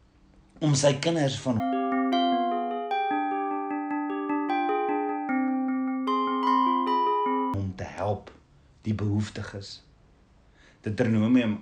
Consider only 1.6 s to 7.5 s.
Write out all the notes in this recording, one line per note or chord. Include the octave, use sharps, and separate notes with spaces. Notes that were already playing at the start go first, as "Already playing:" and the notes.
Already playing: C4 F5
G4
C4
F4 F5
B3
G#4
G#4
G4 G5
D4
G4
D4
D4
D4
G4
D4
F4 G5
G#4
D4
D4
C4
C4
C4
C4
G#4 C6
C4
B5
C4 C6
F4
G#4 B5
G#4
C4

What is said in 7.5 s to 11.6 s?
hom te help, die behoeftiges. Deuteronomium